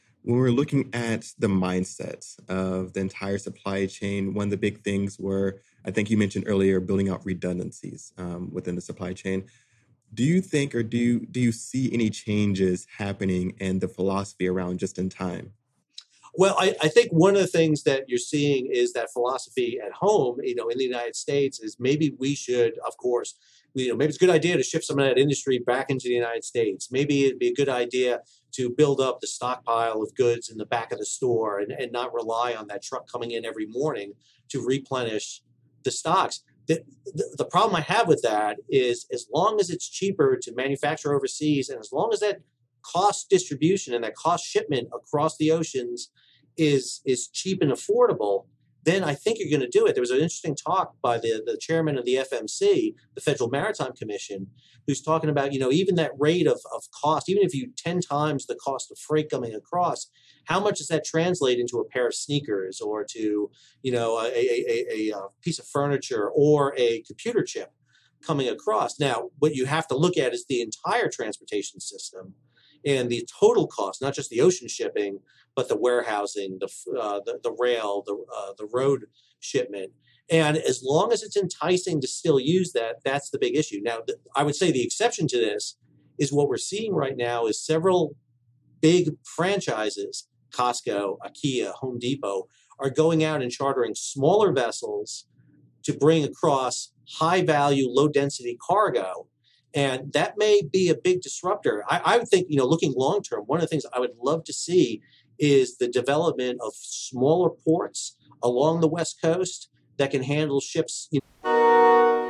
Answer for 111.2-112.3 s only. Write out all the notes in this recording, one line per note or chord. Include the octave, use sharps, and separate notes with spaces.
B3 D#4 F#4 A#4 F#5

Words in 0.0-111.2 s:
When we're looking at the mindset of the entire supply chain, one of the big things were, I think you mentioned earlier, building out redundancies um, within the supply chain. Do you think, or do you do you see any changes happening in the philosophy around just in time? Well, I, I, think one of the things that you're seeing is that philosophy at home, you know, in the United States is maybe we should, of course, you know, maybe it's a good idea to shift some of that industry back into the United States. Maybe it'd be a good idea to build up the stockpile of goods in the back of the store and, and not rely on that truck coming in every morning to replenish the stocks. The, the, the problem I have with that is as long as it's cheaper to manufacture overseas and as long as that cost distribution and that cost shipment across the oceans is is cheap and affordable, then I think you're going to do it. There was an interesting talk by the, the chairman of the FMC, the Federal Maritime Commission, who's talking about, you know, even that rate of, of cost, even if you 10 times the cost of freight coming across, how much does that translate into a pair of sneakers or to, you know, a, a, a, a uh, piece of furniture or a computer chip coming across? Now, what you have to look at is the entire transportation system and the total cost, not just the ocean shipping, but the warehousing, the uh, the, the, rail, the uh, the road shipment. And as long as it's enticing to still use that, that's the big issue. Now, th- I would say the exception to this is what we're seeing right now is several big franchises, Costco, IKEA, Home Depot, are going out and chartering smaller vessels to bring across high value, low density cargo and that may be a big disruptor. I, I would think, you know, looking long term, one of the things I would love to see is the development of smaller ports along the West Coast that can handle ships, you